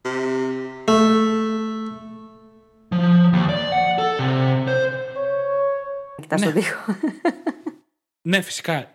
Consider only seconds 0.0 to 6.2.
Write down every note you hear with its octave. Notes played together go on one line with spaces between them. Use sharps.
C3
A3
F3
D#2
D5
F#5
A4
C3
C5
C#5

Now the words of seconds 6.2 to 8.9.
κοιτάς Ναι. τον τοίχο. Ναι, φυσικά.